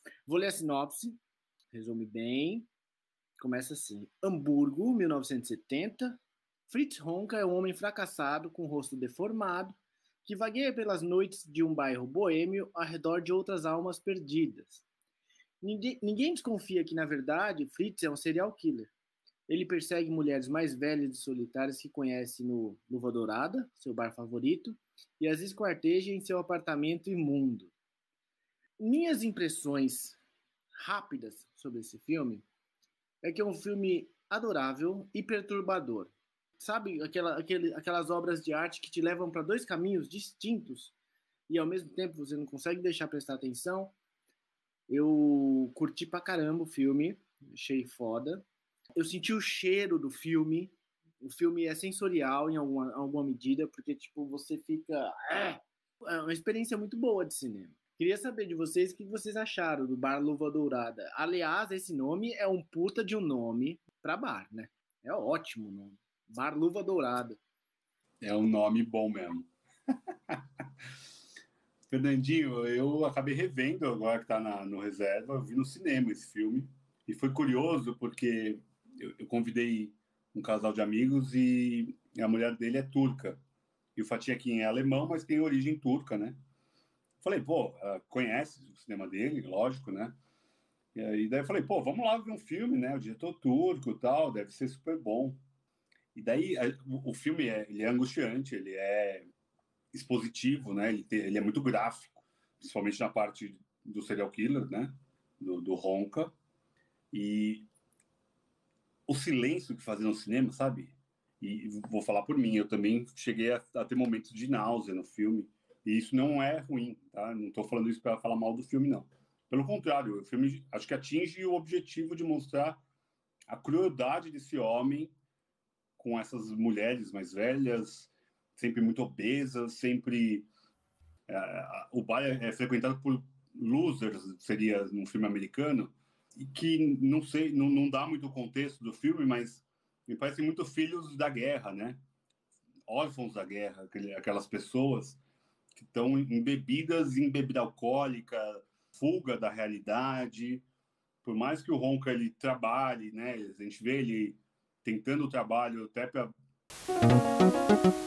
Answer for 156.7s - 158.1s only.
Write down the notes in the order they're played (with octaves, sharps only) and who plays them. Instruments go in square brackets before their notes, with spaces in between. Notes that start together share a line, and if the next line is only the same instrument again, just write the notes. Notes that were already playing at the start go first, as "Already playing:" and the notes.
[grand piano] F#4
F4
[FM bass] A#2 [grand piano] D#4
[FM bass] B2 [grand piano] A#3 C#4
[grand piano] A#3 C#4
[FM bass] F#3 [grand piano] B3 D#4
[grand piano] C#4 F4
[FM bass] G#3 [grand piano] D#4 F#4
[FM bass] F#3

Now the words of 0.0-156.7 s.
Vou ler a sinopse, resume bem. Começa assim: Hamburgo, 1970. Fritz Honka é um homem fracassado com o rosto deformado que vagueia pelas noites de um bairro boêmio ao redor de outras almas perdidas. Ninguém, ninguém desconfia que, na verdade, Fritz é um serial killer. Ele persegue mulheres mais velhas e solitárias que conhece no Luva Dourada, seu bar favorito, e as esquarteja em seu apartamento imundo. Minhas impressões rápidas sobre esse filme é que é um filme adorável e perturbador. Sabe aquela, aquele, aquelas obras de arte que te levam para dois caminhos distintos e ao mesmo tempo você não consegue deixar prestar atenção? Eu curti pra caramba o filme, achei foda. Eu senti o cheiro do filme. O filme é sensorial em alguma, alguma medida, porque tipo você fica. É, é uma experiência muito boa de cinema. Queria saber de vocês o que vocês acharam do Bar Luva Dourada. Aliás, esse nome é um puta de um nome para bar, né? É ótimo o nome. Bar Luva Dourada. É um nome bom mesmo. Fernandinho, eu acabei revendo agora que está no reserva, eu vi no cinema esse filme. E foi curioso porque eu, eu convidei um casal de amigos e a mulher dele é turca. E o Fatiakin é alemão, mas tem origem turca, né? Falei, pô, uh, conhece o cinema dele, lógico, né? E aí daí eu falei, pô, vamos lá ver um filme, né? O diretor turco tal, deve ser super bom. E daí o, filme é, ele é angustiante, ele é expositivo, né? Ele, tem, ele é muito gráfico, principalmente na parte do serial killer, né? Do, do Ronca. E o silêncio que fazia no cinema, sabe? E vou falar por mim, eu também cheguei a, a ter momentos de náusea no filme e isso não é ruim, tá? Não estou falando isso para falar mal do filme, não. Pelo contrário, o filme acho que atinge o objetivo de mostrar a crueldade desse homem com essas mulheres mais velhas, sempre muito obesas, sempre. É, o bar é frequentado por losers, seria num filme americano, e que não sei, não, não dá muito contexto do filme, mas me parecem muito filhos da guerra, né? Órfãos da guerra, aquelas pessoas que estão embebidas em bebida alcoólica, fuga da realidade. Por mais que o Ronca ele trabalhe, né, a gente vê ele tentando o trabalho até para